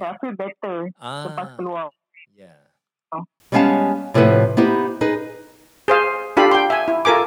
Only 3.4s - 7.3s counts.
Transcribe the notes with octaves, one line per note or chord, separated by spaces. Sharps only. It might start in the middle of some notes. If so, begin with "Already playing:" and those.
G3 G#3 B3 C#4 F5 A5
A2 C3 F3 E4 B4 F#5
B3 D#4 E4 G4 C5
D#4 G#4 B4
G#4 C5 F5
D4 F4 G4 A4 F5 B5
G5 C6
E5 G#5
E4
F4 A4 A#4 G#5 D6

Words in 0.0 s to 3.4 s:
Saya feel better Ah, lepas keluar. Yeah.